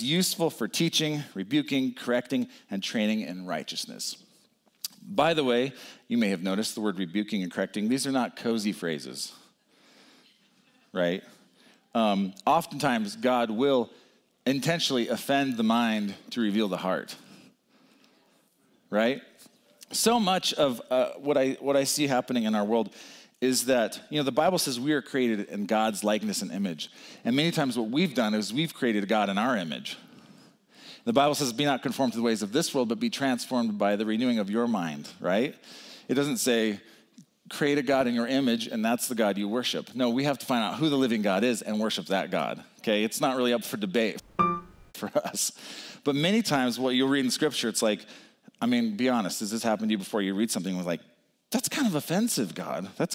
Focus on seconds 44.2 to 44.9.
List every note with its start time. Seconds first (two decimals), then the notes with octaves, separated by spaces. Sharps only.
44.39 F3 D6